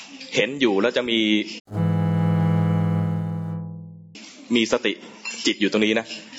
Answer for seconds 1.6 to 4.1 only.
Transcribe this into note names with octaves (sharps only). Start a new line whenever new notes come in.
G#2 E3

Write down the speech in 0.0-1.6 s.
เห็นอยู่แล้วจะมี